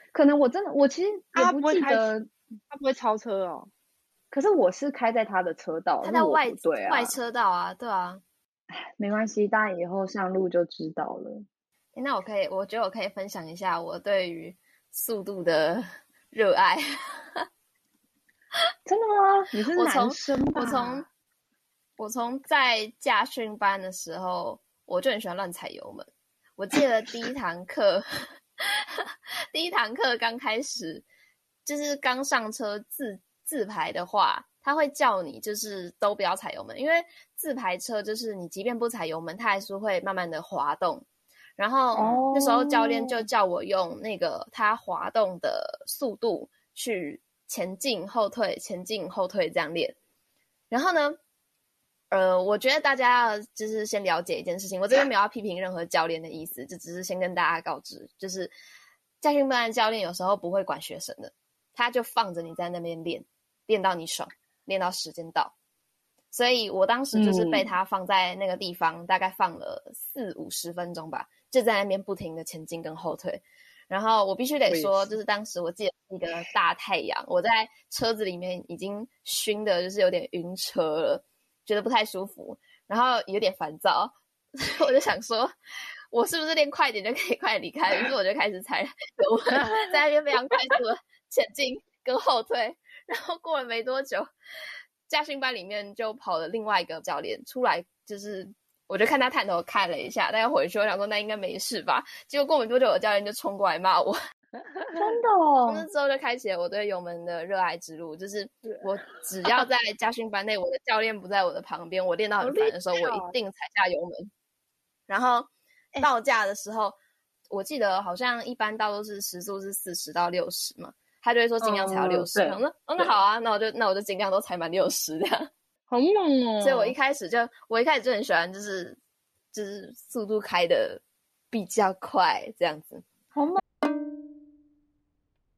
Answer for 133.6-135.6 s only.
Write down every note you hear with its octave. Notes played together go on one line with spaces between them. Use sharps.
D4 D#4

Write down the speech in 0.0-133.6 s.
可能我真的我其实也不记得他不会超车哦，可是我是开在他的车道，他在外对啊外车道啊，对啊。没关系，大家以后上路就知道了。那我可以，我觉得我可以分享一下我对于速度的热爱。真的吗？你是男生吧？我从我从我从在驾训班的时候，我就很喜欢乱踩油门。我记得第一堂课，第一堂课刚开始，就是刚上车自自排的话。他会叫你，就是都不要踩油门，因为自排车就是你即便不踩油门，它还是会慢慢的滑动。然后、oh. 那时候教练就叫我用那个他滑动的速度去前进后退、前进后退这样练。然后呢，呃，我觉得大家要就是先了解一件事情，我这边没有要批评任何教练的意思，就只是先跟大家告知，就是驾训班的教练有时候不会管学生的，他就放着你在那边练，练到你爽。练到时间到，所以我当时就是被他放在那个地方，嗯、大概放了四五十分钟吧，就在那边不停的前进跟后退。然后我必须得说，就是当时我记得一个大太阳，我在车子里面已经熏的，就是有点晕车了，觉得不太舒服，然后有点烦躁，我就想说，我是不是练快点就可以快离开？于是我就开始踩油门，在那边非常快速的前进跟后退。然后过了没多久，驾训班里面就跑了另外一个教练出来，就是我就看他探头看了一下，大家回去我想说那应该没事吧。结果过没多久，我教练就冲过来骂我，真的哦。从那之后就开启了我对油门的热爱之路，就是我只要在家训班内，我的教练不在我的旁边，我练到很烦的时候，我一定踩下油门。然后到驾的时候，我记得好像一般到都是时速是四十到六十嘛。他就会说尽量踩到六十，我说哦那好啊，那我就那我就尽量都踩满六十这样，好猛哦！所以我一开始就我一开始就很喜欢，就是就是速度开的比较快这样子。好猛哦！